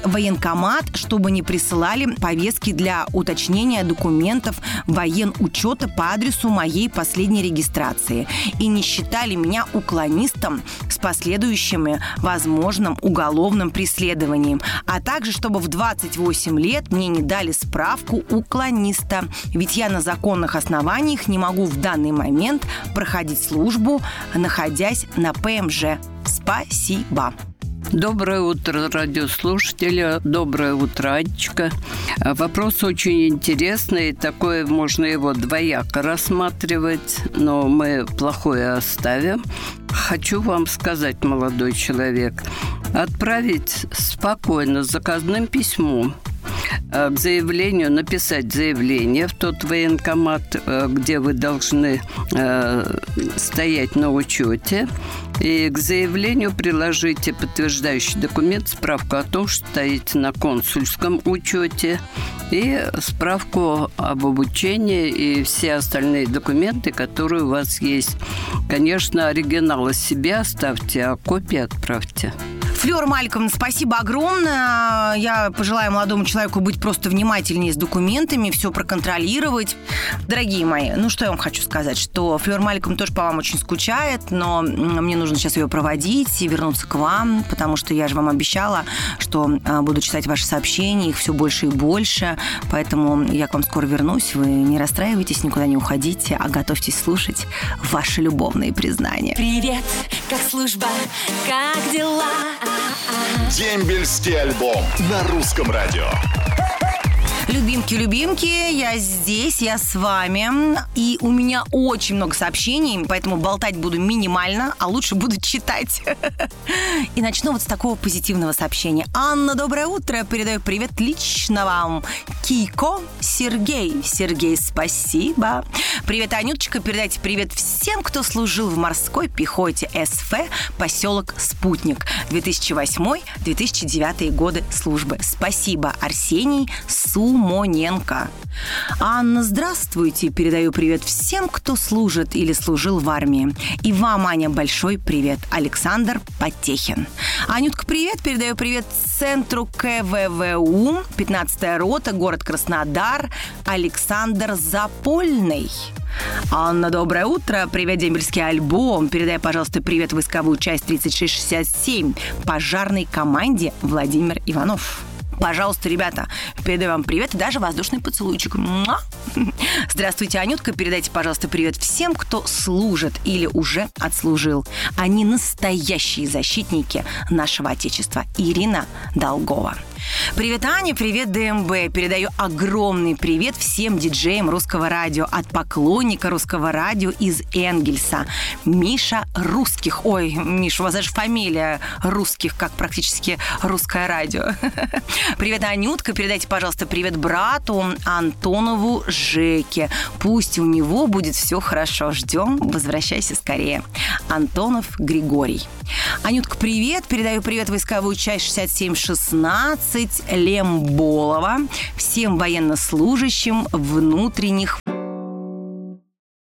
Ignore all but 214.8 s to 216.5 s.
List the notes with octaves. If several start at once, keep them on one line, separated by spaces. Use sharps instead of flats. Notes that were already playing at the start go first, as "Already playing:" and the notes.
F#3 A#3 D4 F#4 G4 C5